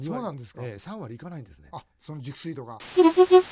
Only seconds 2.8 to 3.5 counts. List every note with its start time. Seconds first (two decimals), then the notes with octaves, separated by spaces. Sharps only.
2.96 F#4
3.02 E4
3.16 F#4
3.30 F#4